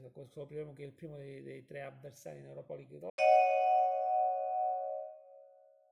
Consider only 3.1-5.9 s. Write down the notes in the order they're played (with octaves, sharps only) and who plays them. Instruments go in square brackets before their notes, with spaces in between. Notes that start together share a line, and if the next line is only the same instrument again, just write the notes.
[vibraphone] C#5 D#5 F#5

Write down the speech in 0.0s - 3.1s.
scopriremo che è il primo dei, dei, tre avversari in Europa League.